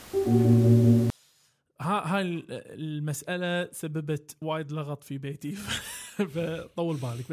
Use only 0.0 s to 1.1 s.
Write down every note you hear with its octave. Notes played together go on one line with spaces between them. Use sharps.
G4
A#2 F#4
A#2
A#2
A#2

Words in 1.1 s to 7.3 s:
ها هاي المسألة سببت وايد لغط في بيتي. فطول بالك.